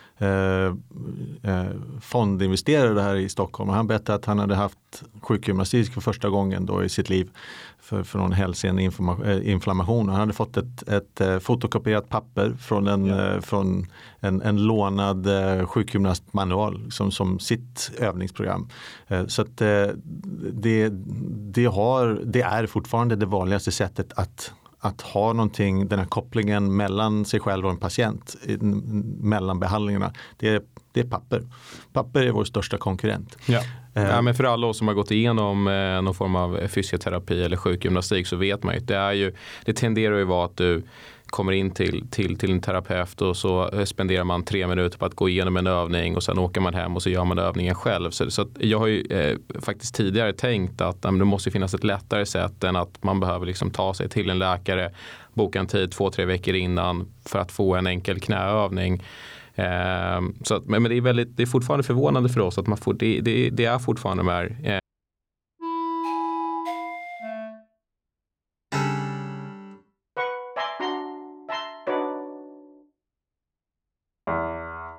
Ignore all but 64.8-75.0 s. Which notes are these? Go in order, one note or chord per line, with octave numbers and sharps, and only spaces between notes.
E4
G#5
F5
A3
C#3 G3 D4 A4
B4 F#5 C#6
D5 E5 G#5 A#5 C6
D4 F#4 A#5 C6
E5 A5 A#5 C6
D4 D#4 F#4 B4 C#5 D5
E2